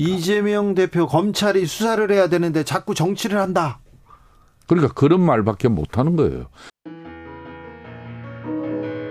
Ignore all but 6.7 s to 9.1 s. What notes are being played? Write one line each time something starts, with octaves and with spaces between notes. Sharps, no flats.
E3
E2
C#3
E2
A#3
A#1
A#2
C#4
D#3 B3 D#4
A#1 C#4
G#3 B3
G#2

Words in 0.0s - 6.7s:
이재명 대표 검찰이 수사를 해야 되는데 자꾸 정치를 한다. 그러니까 그런 말밖에 못 하는 거예요.